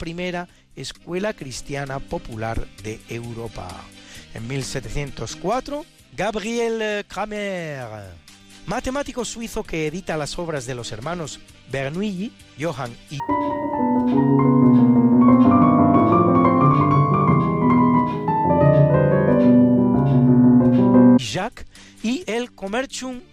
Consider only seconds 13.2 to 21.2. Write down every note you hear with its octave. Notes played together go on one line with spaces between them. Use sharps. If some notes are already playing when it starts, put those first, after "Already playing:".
Already playing: A#5
D4 B5
D4 A#5
D4
A5
B3
B3
C#3
A#5
C#3
C6
B3
B2
A#3
A#3
B2
C#6
C4 C6
G2
D6
D#3 C#6
G2
A2 C#6
F3 D6
C4
C#6
C4 C6
D3 D6
C#6
G2 C6
D3 C#6
G3 D6
C#6
E2 C6
G#3
B2 B5
C6
G#3 B5
D#3 B5
G#3
D#3 A5
F2
D5
D3 D#5
D3
B4
G3 C5
G3 C#5
B3 D5
B2
B2
G3
C#2
B2
B2
B2
B2 C5
G3
B2 C5